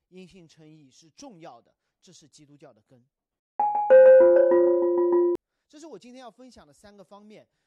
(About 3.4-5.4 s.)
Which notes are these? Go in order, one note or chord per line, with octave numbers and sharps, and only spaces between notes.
G#5
G#5
C5
C5
F4
C#5
F4
F4
F4
F4
F4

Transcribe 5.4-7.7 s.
这是我今天要分享的三个方面：